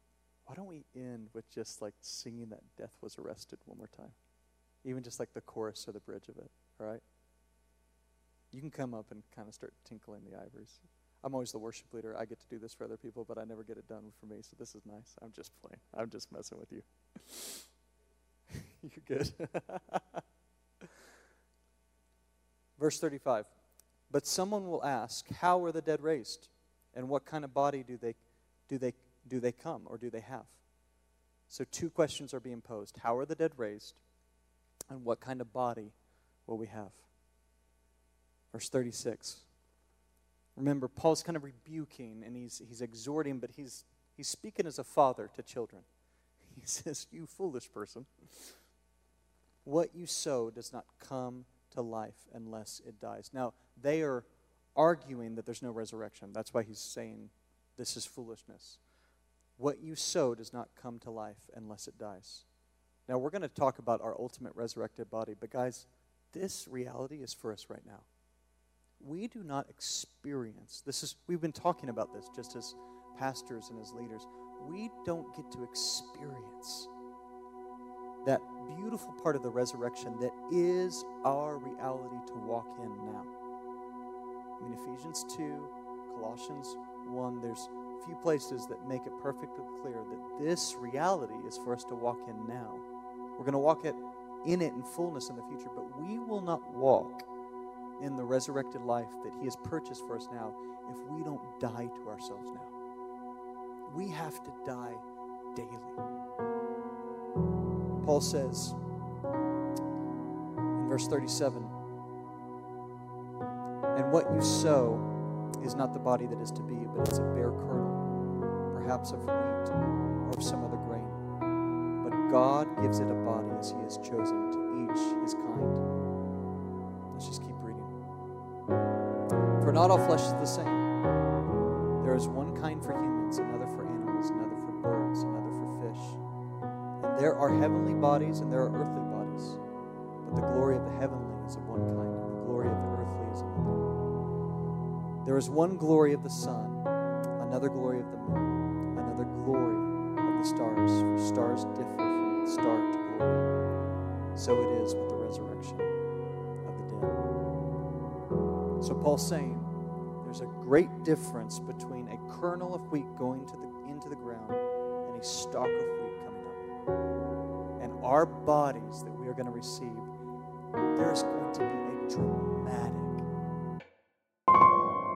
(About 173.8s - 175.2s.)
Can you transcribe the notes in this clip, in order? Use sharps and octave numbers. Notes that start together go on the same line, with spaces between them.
C6
C#6
C6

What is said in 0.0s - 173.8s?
why don't we end with just like singing that death was arrested one more time? Even just like the chorus or the bridge of it, all right? You can come up and kind of start tinkling the ivories. I'm always the worship leader. I get to do this for other people, but I never get it done for me, so this is nice. I'm just playing. I'm just messing with you. You're good. Verse 35 But someone will ask, How are the dead raised? And what kind of body do they, do they, do they come or do they have? So, two questions are being posed How are the dead raised? And what kind of body will we have? Verse 36. Remember, Paul's kind of rebuking and he's, he's exhorting, but he's, he's speaking as a father to children. He says, You foolish person, what you sow does not come to life unless it dies. Now, they are arguing that there's no resurrection. That's why he's saying this is foolishness. What you sow does not come to life unless it dies. Now, we're going to talk about our ultimate resurrected body, but guys, this reality is for us right now. We do not experience this is we've been talking about this just as pastors and as leaders. We don't get to experience that beautiful part of the resurrection that is our reality to walk in now. I mean, Ephesians 2, Colossians 1, there's few places that make it perfectly clear that this reality is for us to walk in now. We're going to walk it in it in fullness in the future, but we will not walk in the resurrected life that He has purchased for us now if we don't die to ourselves now. We have to die daily. Paul says in verse 37 And what you sow is not the body that is to be, but it's a bare kernel, perhaps of wheat or of some other grain. But God gives it a body as He has chosen to each his kind. Let's just keep reading. For not all flesh is the same. There is one kind for humans, another for animals, another for birds, another for fish. And there are heavenly bodies and there are earthly There is one glory of the sun, another glory of the moon, another glory of the stars, for stars differ from star to glory. So it is with the resurrection of the dead. So Paul's saying there's a great difference between a kernel of wheat going to the, into the ground and a stalk of wheat coming up. And our bodies that we are going to receive, there's going to be a dramatic.